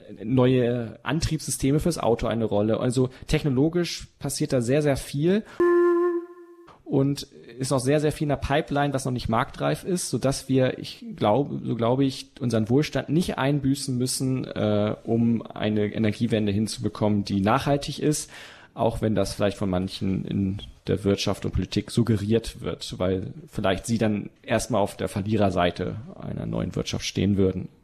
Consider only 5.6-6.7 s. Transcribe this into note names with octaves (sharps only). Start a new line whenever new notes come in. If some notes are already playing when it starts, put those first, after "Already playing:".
Already playing: F4